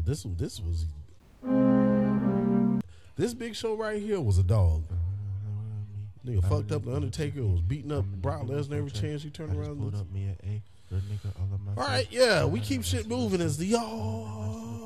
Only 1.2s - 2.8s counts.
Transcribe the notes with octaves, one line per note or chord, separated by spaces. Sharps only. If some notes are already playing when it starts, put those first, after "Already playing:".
C2 C3 G#3 C4
G3 A#3